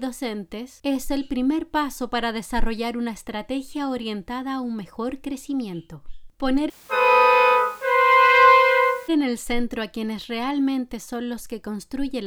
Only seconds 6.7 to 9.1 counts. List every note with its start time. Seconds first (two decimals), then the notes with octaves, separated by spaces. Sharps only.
6.91 G#3 A4 B4 C5 D#6
7.83 B4 C5